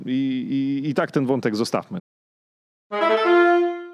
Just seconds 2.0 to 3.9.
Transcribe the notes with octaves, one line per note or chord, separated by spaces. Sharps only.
G#3
E4
A3
A4
F4